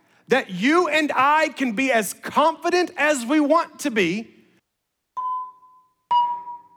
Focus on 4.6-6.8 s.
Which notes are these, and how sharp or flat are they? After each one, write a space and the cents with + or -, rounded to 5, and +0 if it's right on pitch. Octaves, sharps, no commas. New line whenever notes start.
B5 +45
B5 -40